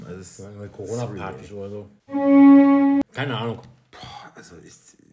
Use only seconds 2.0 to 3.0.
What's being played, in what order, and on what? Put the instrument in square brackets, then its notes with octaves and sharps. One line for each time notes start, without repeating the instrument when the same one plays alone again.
[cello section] C#4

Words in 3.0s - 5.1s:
Keine Ahnung. Boah, also ich,